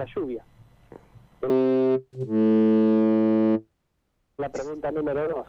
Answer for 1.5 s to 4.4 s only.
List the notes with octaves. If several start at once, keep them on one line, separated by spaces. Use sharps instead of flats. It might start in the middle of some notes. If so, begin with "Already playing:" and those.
Already playing: C3
C3
A2